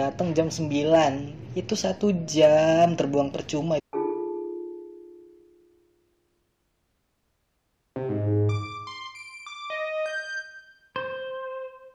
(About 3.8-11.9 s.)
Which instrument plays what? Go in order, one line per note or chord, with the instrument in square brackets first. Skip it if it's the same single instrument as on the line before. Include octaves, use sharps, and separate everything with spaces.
[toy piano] D#4 F4 G#4 A4 A5
[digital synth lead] C3
G#2
D6
C6
D7
D6
D#5
G6
[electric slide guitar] C5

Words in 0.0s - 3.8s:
datang jam 9 itu satu jam terbuang percuma